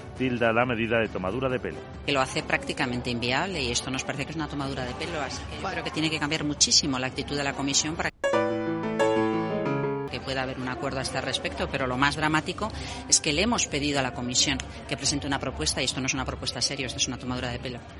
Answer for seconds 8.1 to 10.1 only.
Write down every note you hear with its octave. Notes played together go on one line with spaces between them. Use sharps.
C#5
A2 B4 D5
A2
E3
A3
A2 A4 C#5
A2
E3
G#3
C#3
C#3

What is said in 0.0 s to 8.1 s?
tilda la medida de tomadura de pelo. Que lo hace prácticamente inviable y esto nos parece que es una tomadura de pelo, así que yo creo que tiene que cambiar muchísimo la actitud de la Comisión para